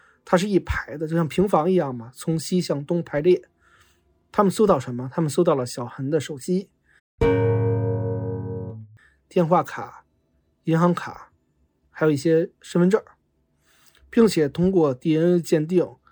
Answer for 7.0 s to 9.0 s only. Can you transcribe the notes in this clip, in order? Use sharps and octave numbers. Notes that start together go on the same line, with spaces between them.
F#2 A2 C#3 A#4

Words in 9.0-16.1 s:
电话卡、银行卡，还有一些身份证，并且通过 DNA 鉴定